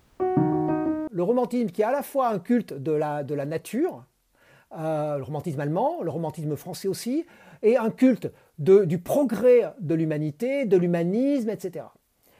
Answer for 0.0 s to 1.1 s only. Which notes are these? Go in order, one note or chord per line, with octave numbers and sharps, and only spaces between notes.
F#4
D#3
F#4
D#4
D#4